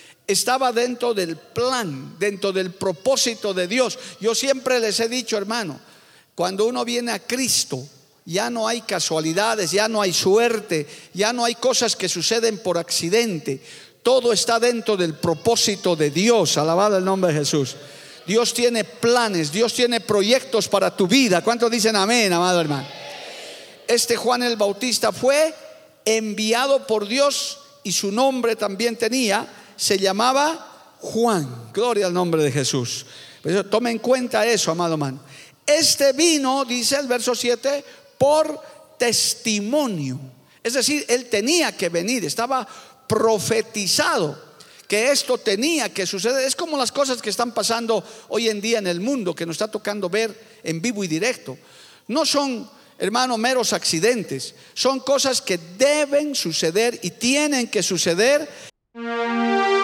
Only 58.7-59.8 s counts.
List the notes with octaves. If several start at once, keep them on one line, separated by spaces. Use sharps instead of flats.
A#3
G4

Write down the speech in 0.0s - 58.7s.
estaba dentro del plan, dentro del propósito de Dios. Yo siempre les he dicho, hermano, cuando uno viene a Cristo, ya no hay casualidades, ya no hay suerte, ya no hay cosas que suceden por accidente. Todo está dentro del propósito de Dios. Alabado el nombre de Jesús. Dios tiene planes, Dios tiene proyectos para tu vida. ¿Cuántos dicen amén, amado hermano? Este Juan el Bautista fue enviado por Dios y su nombre también tenía, se llamaba Juan. Gloria al nombre de Jesús. tome en cuenta eso, amado hermano. Este vino, dice el verso 7, por testimonio. Es decir, él tenía que venir, estaba profetizado que esto tenía que suceder. Es como las cosas que están pasando hoy en día en el mundo, que nos está tocando ver en vivo y directo. No son, hermano, meros accidentes, son cosas que deben suceder y tienen que suceder